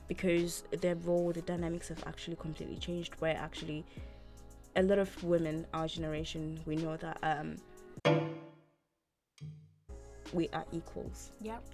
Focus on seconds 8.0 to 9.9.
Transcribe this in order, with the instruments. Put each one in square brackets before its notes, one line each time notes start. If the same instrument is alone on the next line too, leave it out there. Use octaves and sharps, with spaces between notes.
[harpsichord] E3 D4 F4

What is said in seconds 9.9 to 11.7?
we are equals Yep.